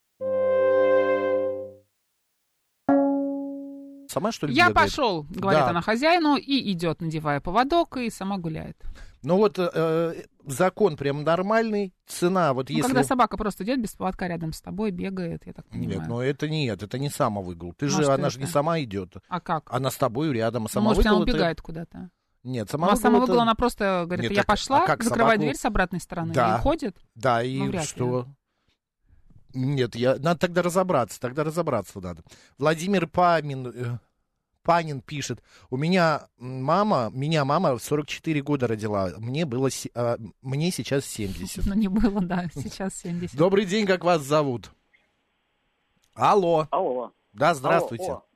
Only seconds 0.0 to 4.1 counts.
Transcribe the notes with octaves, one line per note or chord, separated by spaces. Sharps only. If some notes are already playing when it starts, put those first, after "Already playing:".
G2 C5
C#4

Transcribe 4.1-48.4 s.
сама, что ли, Я бегает? пошел, говорит Да. она хозяину, и идет, надевая поводок, и сама гуляет. Ну вот э, закон прям нормальный, цена вот Ну, если... когда собака просто идет без поводка рядом с тобой, бегает, я так понимаю. Нет, ну это нет, это не самовыгул. Ты Ну, а же, что она же не сама идет. А как? Она с тобой рядом, а Ну, может, она самовыгул убегает куда-то. Нет, Ну, а самовыгул самовыгул, это- она просто говорит, Нет, я так, пошла, а как закрывает собаку- дверь с обратной стороны Да. и уходит. Да, и Ну, вряд ли. что? Нет, я... надо тогда разобраться, тогда разобраться надо. Владимир Памин, э, Панин пишет, у меня мама, меня мама в 44 года родила, мне было, а, мне сейчас 70. Ну, не было, да, сейчас 70. Добрый день, как вас зовут? Алло, Алло. да, здравствуйте. Алло, о,